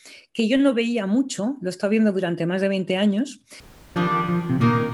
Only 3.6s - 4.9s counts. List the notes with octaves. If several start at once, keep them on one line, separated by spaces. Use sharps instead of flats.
F2 D#3 F3 G3 D4
F3
C3
A#2 D#3 A#3 D#4 A#4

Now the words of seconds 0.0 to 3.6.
que yo no veía mucho, lo he estado viendo durante más de 20 años,